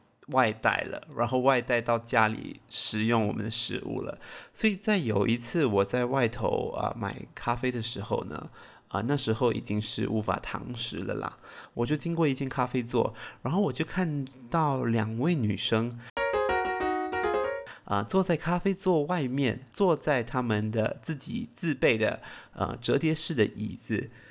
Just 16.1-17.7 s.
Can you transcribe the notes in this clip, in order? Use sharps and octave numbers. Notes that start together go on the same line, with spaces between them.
A#4 C#5
G#4 C5
F#4 A#4
F#4 A#4
D#4 F#4
F#4 A#4
F4 G#4
G#4 C5
A#4 C#5